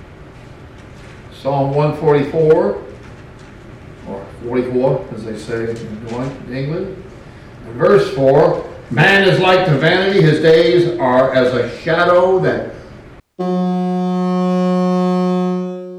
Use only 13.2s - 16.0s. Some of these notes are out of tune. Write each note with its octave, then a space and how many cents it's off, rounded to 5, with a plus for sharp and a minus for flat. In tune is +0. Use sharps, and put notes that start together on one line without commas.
F#3 -35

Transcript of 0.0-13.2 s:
Psalm 144, or 44, as they say in England. And verse 4 Man is like to vanity, his days are as a shadow that